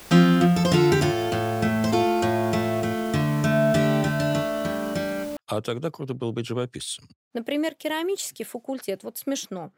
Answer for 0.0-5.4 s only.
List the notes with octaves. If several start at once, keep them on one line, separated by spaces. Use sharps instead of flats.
F3 C4 F4
F3
A4
C5
D3 F4 A4
G4
A2 F4 A4
A2
A3
C5
A3 F4 A4
A2
A3
A3
D3
A3
D3 D4 G4
A3
D4
A3
G3
G3